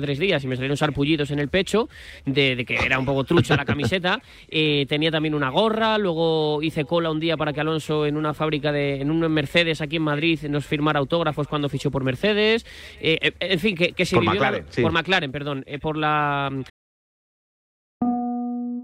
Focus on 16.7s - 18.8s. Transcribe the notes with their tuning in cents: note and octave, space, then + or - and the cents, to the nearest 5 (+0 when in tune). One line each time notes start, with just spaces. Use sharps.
B3 -30